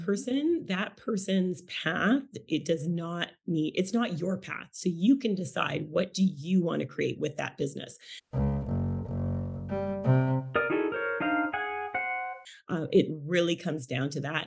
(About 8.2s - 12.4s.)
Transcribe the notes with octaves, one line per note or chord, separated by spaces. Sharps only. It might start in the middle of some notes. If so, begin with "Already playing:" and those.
C#2
F#1
F#1
G3
C3
A#4 D5 D#6
D#4 E4 F#4 G#4 A4
A#4 C5 C#5
D4 D#4 C5 F5
G#4 F#5 G#5
C5 F#5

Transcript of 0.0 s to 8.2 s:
person, that person's path, it does not meet, it's not your path. So you can decide what do you want to create with that business.